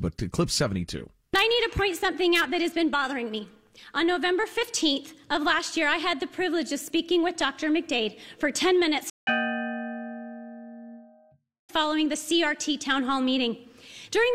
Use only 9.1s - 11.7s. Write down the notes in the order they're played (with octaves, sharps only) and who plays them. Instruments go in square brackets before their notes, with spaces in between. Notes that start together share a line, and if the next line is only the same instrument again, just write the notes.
[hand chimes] A#3 A6 [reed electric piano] D#5 F#5 G5 [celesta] G6 D#7 F#7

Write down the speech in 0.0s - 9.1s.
but to clip 72. I need to point something out that has been bothering me. On November 15th of last year, I had the privilege of speaking with Dr. McDade for 10 minutes